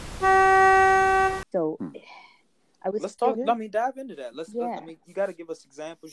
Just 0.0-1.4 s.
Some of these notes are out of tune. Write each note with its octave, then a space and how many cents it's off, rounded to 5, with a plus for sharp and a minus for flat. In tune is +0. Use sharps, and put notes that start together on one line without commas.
G4 -40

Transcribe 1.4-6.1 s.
So Hmm. I was Let's talk. Yeah. I mean, dive into that. Let's. let- Yeah. I mean, you got to give us examples.